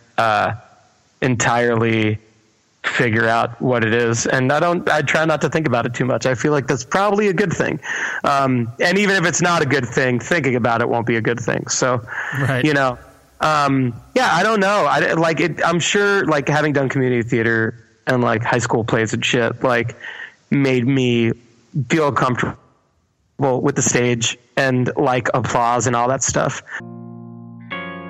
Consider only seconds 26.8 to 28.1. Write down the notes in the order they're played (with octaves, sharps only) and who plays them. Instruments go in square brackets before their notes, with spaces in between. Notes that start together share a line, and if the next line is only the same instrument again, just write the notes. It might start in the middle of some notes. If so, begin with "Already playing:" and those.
Already playing: [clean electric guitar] A#2 F3
F#2 F3 C#5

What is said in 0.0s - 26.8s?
uh, entirely figure out what it is. And i don't i try not to think about it too much. I feel like that's probably a good thing. Um, and even if it's not a good thing thinking about it won't be a good thing. So right. you know um, yeah i don't know. I like it i'm sure like having done community theater and like high school plays and shit like made me feel comfortable with the stage and like applause and all that stuff.